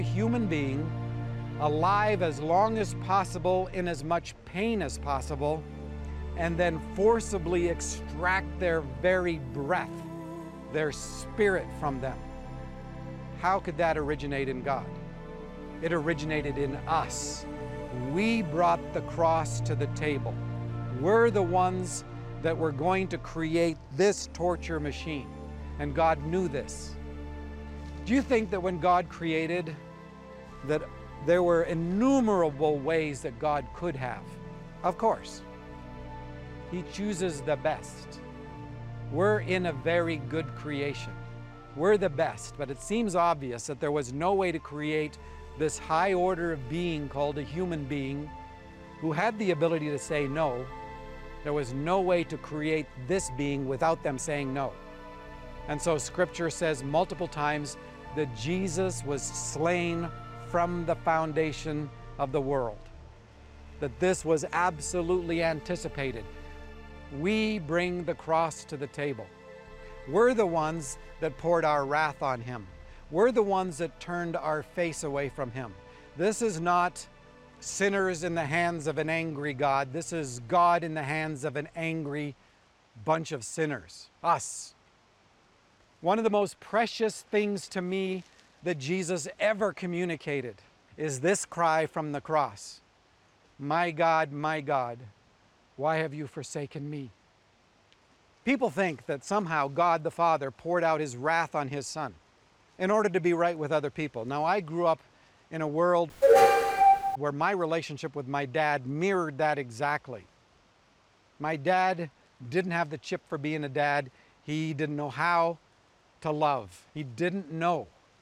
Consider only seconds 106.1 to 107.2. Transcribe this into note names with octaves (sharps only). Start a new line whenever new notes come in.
C#5
A#4
G5